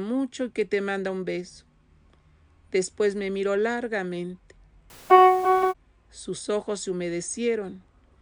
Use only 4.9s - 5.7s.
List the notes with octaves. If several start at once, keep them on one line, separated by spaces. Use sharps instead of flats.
F#4
F#4